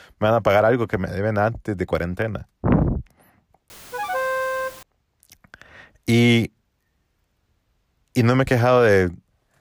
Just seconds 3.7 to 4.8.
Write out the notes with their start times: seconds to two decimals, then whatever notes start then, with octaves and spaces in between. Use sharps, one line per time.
3.93 B4
3.98 G#5
4.03 D6
4.09 F#5
4.14 C5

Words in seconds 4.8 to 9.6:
Y, y no me he quejado de